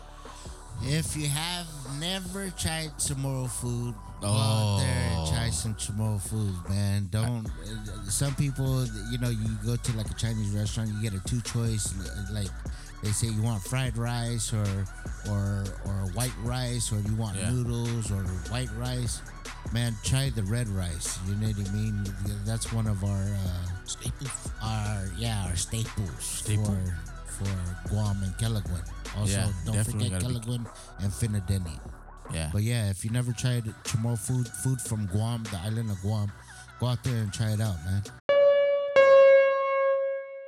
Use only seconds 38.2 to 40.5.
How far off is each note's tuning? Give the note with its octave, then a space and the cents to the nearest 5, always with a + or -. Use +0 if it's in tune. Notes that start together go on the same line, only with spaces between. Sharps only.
C#5 +40
C#5 -35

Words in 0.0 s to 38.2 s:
If you have never tried Chamorro food, Oh. out there and try some Chamorro food, man. Don't. Some people, you know, you go to like a Chinese restaurant, you get a two choice. Like they say, you want fried rice or or or white rice, or you want Yeah. noodles or white rice. Man, try the red rice. You know what I mean? That's one of our uh, Staples. our yeah our staples Staple. for for Guam and Kelaguen. Also, Yeah, don't forget Kelaguen and Finadeni. Yeah. But yeah, if you never tried Chamorro food food from Guam, the island of Guam, go out there and try it out, man.